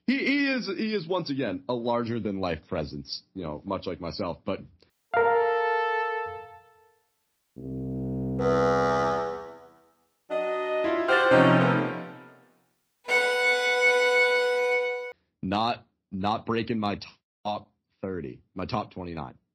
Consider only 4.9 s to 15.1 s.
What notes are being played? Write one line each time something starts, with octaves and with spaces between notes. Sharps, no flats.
A4 A#4 F5
C2
E2 B4
F#3 D4 D#5
E4 F4
F#4 G4 C5 F6 A6
C3 F3 C#4 D#4
A#2 A3 B3
B4 F#5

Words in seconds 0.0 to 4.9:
He he is he is once again a larger than life presence. You know, much like myself, but